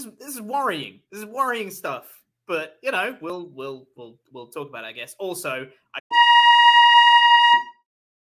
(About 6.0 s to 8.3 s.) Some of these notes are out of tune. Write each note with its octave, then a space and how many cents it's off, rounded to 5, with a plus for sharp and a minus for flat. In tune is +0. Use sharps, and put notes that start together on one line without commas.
A#5 +35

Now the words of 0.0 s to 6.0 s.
is this is worrying. This is worrying stuff. But you know, we'll we'll we'll we'll talk about it, I guess. Also, I